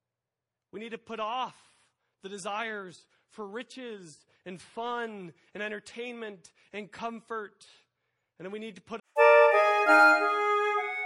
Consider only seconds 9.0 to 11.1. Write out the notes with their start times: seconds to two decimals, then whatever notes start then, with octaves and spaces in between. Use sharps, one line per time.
9.16 A#4 D5 A5
9.51 G#4 D#5 G#5
9.85 D#4 F5 G#5 F6
10.17 G#4
10.78 F#5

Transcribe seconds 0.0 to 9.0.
We need to put off the desires for riches and fun and entertainment and comfort. And then we need to put